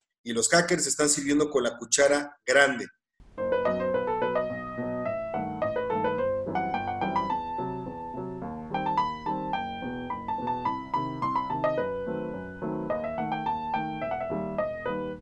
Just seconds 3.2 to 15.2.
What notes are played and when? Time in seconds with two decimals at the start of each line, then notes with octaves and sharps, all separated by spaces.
3.37 F#1 C5
3.52 B4
3.65 F#2 F#3 B3 D#5
3.80 C5
3.94 B1 B4
4.07 A4
4.21 B2 F#3 B4
4.35 D#5
4.50 B1
4.77 B2 F#3
5.05 A1 E5
5.34 G2 D#3 A3 F#5
5.62 A1 D#5
5.76 B4
5.90 G2 D#3 A3 A4
6.04 B4
6.18 G1 C5
6.46 F#2 E3 G3 C4
6.55 F#5
6.74 G1 G5
6.88 F#5
7.01 F#2 E3 G3 C4 G5
7.16 B5
7.30 E2 A5
7.58 C3 F#3
7.86 E2
8.14 C3 F#3
8.42 D#2
8.70 D#3 G3 C4 G5
8.86 A5
8.97 D#2 B5
9.26 D#3 G3 C4 A5
9.53 F#1 G5
9.82 E2 B2
10.10 F#1 B5
10.28 A5
10.38 E2 B2
10.47 A5
10.65 C2 B5
10.94 C3 D#3 B5
11.22 C2 C6
11.36 B5
11.50 C3 D#3 A5
11.64 D#5
11.78 F#2 B4
12.06 D#3 F#3 A3 C4
12.33 F#2
12.62 D#3 F#3 A3 C4
12.90 D#2 D#5
13.04 E5
13.18 D#3 A3 F#5
13.32 G5
13.46 D#2 A5
13.73 D#3 A3 G5
14.01 E1 E5
14.11 F#5
14.20 E5
14.30 D#2 D#3 G3
14.58 E1 D#5
14.86 D#2 D#3 G3 B4